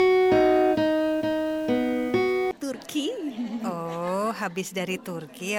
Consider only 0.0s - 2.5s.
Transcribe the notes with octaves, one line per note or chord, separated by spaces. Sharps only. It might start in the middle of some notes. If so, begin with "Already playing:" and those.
Already playing: F#4
D#4
D#4
D#4
B3
F#4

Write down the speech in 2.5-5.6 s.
Turki. Oh, habis dari Turki